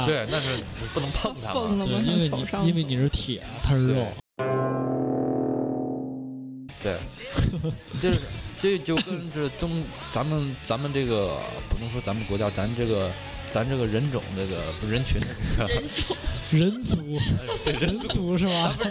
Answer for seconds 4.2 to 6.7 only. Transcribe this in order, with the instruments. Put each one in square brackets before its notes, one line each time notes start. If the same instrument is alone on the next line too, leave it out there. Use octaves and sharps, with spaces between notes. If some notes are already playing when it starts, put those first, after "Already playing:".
[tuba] D#1 [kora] C3